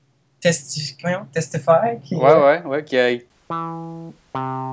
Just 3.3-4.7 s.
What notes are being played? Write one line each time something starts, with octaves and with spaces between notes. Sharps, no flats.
E3
C3